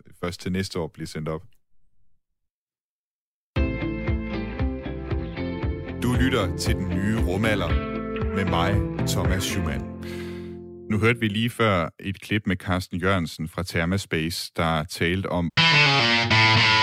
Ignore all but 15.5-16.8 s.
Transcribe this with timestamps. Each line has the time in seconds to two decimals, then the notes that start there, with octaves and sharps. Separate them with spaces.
15.58 E3
15.72 D3
15.86 C#3
15.99 A#2
16.31 A2
16.57 A#2
16.63 A2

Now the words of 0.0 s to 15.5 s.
først til næste år blive sendt op. Du lytter til den nye rumalder med mig, Thomas Schumann. Nu hørte vi lige før et klip med Carsten Jørgensen fra Thermaspace, der talte om,